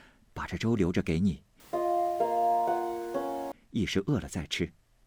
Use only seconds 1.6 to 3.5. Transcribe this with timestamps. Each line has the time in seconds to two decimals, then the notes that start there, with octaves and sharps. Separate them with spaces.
1.73 F4 D#5
2.20 A#3 F5
2.67 F4 F#5
3.14 C#4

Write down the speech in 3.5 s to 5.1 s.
一时饿了再吃。”